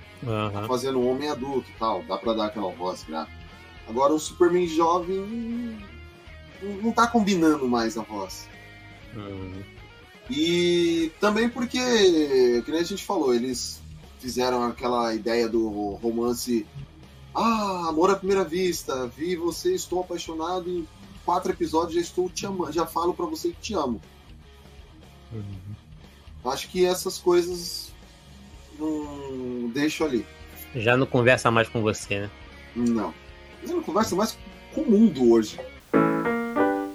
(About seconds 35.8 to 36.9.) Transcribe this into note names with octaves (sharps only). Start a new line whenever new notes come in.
E3 A3 C#4
A#3
D4 G4 B4